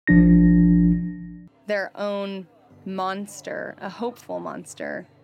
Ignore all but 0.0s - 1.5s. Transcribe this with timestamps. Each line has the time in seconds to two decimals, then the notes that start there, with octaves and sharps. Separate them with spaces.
0.07 A1 F3 D4 A#6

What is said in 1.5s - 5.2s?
their own monster, a hopeful monster